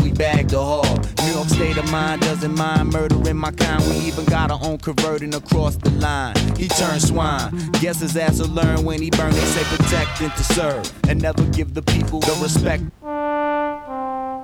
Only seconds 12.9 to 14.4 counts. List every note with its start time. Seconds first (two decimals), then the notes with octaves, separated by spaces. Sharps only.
13.05 D4
13.88 C4